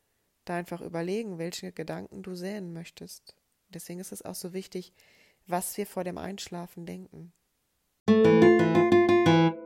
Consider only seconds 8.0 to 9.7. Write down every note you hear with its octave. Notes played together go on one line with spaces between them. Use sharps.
A3
E3
F4
E3
F4
F4
F4
E3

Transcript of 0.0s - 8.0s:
da einfach überlegen, welche Gedanken du säen möchtest. Deswegen ist es auch so wichtig, was wir vor dem Einschlafen denken.